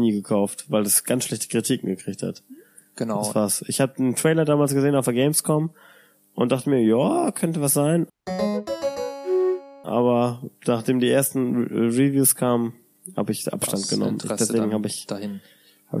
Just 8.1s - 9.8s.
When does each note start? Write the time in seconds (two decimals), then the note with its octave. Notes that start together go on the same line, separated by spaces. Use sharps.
8.27 F#3
8.39 G#3 C#5
8.53 B4
8.67 E4 C#5
8.82 C#4 C#5
8.96 C#4 B4
9.25 F#4